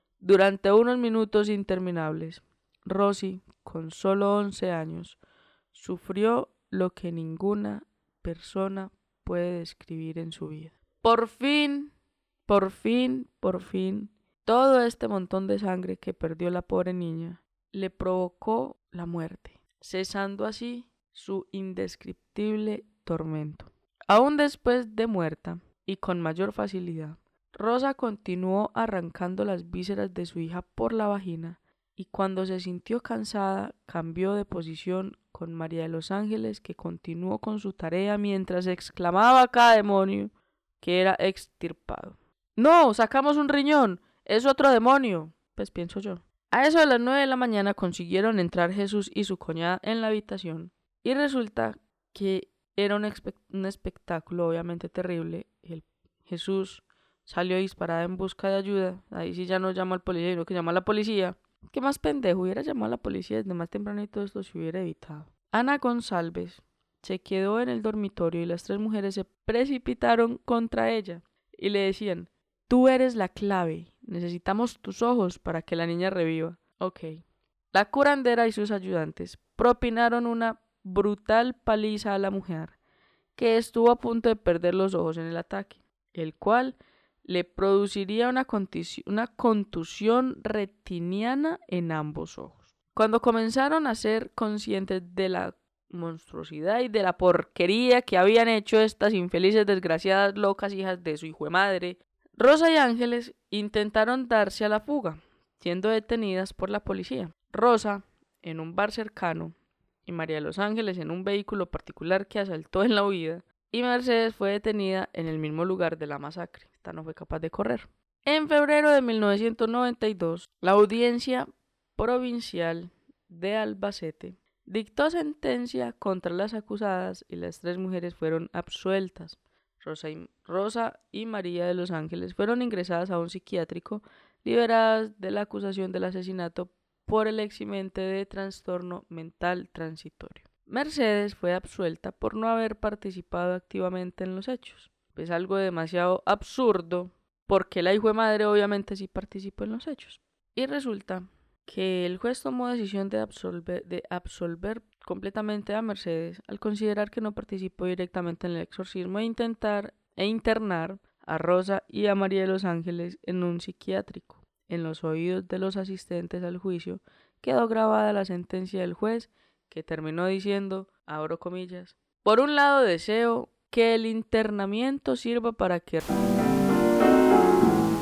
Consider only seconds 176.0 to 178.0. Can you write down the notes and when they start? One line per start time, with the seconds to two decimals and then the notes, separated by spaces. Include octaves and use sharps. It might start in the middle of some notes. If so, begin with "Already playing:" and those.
176.08 A#2 G3 B3 E4
176.38 D3 G3 C4
176.69 A#3 D4 F4
177.00 A3 C4 D#4 F#4
177.30 F#3 A3 C#4 F4 G#4
177.60 A2 E3 G#3